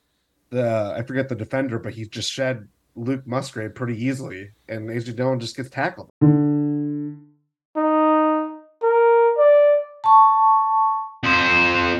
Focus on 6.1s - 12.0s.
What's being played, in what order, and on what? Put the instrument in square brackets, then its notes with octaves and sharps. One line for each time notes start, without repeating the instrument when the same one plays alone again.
[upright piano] D3
[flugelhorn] D#4
A#4
D5
[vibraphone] A5 C#6
[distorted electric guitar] F2 C5